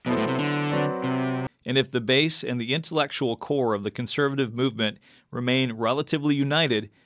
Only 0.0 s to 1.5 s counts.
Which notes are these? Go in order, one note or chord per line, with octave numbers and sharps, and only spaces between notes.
B2 F#3 B3 E4 A4 C5
A2
C3
D3
F#3 C4 F#4 B4 D5
C3